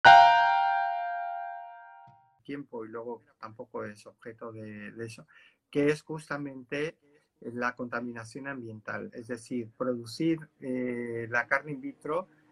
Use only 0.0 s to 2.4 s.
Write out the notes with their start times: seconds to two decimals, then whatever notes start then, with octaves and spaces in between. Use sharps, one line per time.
0.05 F5 G5 A#5 F#6